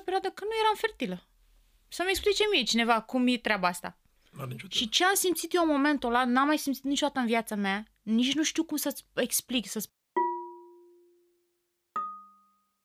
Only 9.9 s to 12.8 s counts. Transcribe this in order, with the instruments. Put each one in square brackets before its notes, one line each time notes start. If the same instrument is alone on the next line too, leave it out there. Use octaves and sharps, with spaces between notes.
[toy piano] F4
D#6